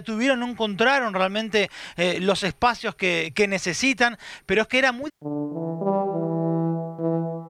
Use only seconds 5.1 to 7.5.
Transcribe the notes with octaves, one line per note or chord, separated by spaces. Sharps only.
D3
E3
G3
E3
E3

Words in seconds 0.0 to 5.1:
tuvieron, no encontraron realmente eh, los espacios que, que necesitan, pero es que era muy